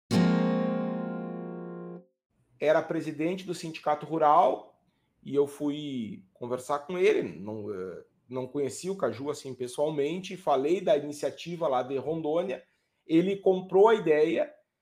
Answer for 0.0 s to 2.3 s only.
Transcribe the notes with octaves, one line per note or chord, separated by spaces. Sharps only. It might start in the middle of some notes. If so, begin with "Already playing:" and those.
F3 G#3 A#3 C4 F4 F#4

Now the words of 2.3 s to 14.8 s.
era presidente do sindicato rural e eu fui conversar com ele, não, é, não conhecia o Caju assim pessoalmente, falei da iniciativa lá de Rondônia, ele comprou a ideia